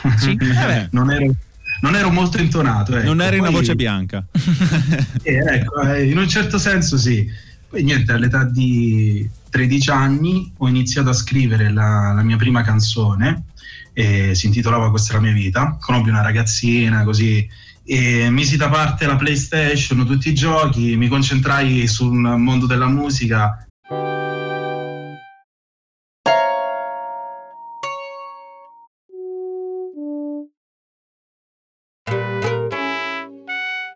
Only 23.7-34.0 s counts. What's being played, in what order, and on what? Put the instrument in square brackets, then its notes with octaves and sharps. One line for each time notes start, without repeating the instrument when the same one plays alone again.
[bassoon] B2 [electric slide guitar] D3 [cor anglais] G4 [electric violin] G5
[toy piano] B4 E5 C#6 [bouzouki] C#5 F5 [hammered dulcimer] A#5
[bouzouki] C#5
[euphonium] F#4
D4
[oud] A#2 G3 [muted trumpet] B4
[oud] A#2 G#4 A#4
[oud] C#4 [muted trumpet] E4
[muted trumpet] F#5